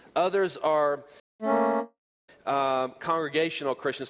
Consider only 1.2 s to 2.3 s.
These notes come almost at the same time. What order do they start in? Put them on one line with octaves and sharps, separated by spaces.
A3 C#4 A#3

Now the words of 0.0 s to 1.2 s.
Others are